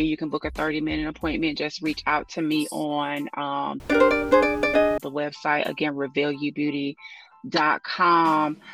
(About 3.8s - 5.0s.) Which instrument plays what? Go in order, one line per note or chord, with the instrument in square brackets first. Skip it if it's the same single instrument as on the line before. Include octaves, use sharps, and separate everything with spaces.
[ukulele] D4 G4 A#4 D5
C5
D5
D4 G#4 C5
D5
D5
D4 G#4 D#5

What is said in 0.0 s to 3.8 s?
You can book a 30 minute appointment. Just reach out to me on um,